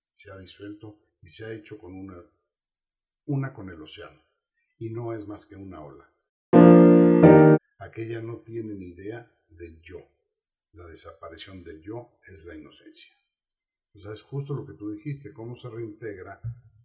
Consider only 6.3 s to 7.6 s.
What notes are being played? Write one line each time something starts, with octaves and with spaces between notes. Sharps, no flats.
F3 A#3 D4
D#3 A#3 D#4 G4 D5